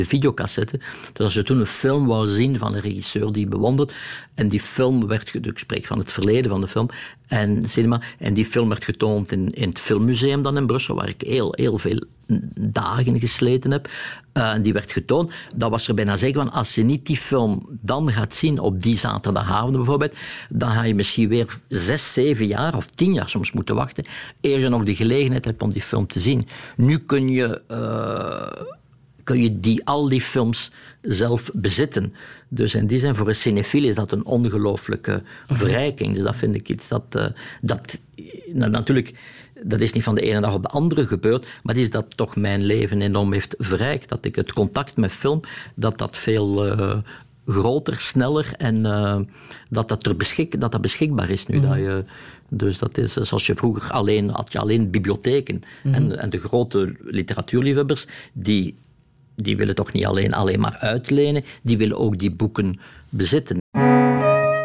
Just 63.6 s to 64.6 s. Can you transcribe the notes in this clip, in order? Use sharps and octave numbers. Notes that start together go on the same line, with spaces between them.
C#3 B3
D#5